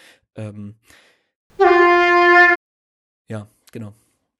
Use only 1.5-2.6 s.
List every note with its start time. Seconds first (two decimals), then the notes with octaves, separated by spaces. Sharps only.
1.59 G4
1.64 F4